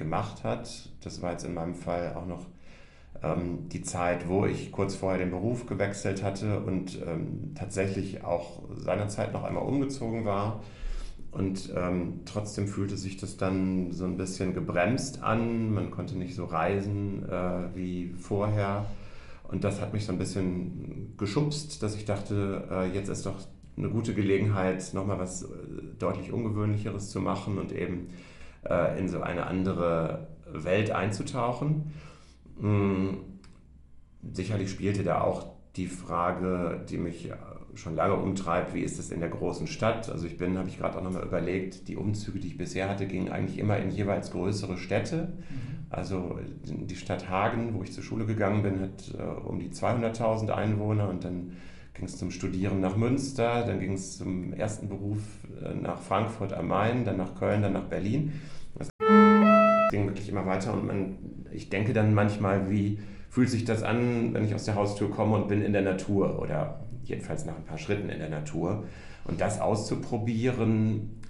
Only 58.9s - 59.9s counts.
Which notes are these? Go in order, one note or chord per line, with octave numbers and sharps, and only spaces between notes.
G#3 A4
E5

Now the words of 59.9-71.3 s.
ging wirklich immer weiter und man, ich denke dann manchmal, wie fühlt sich das an, wenn ich aus der Haustür komme und bin in der Natur oder jedenfalls nach ein paar Schritten in der Natur. Und das auszuprobieren